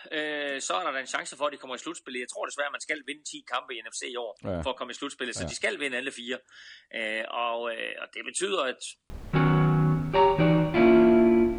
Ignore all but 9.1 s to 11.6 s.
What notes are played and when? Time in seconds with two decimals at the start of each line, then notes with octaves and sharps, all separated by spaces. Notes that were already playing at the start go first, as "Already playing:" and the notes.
9.33 D#3 F#3 B3 C#4 F#4
10.14 G4 C#5 A#5
10.38 E3 D#4 F#4 D5
10.74 A#3 C#4 D4 E4 F4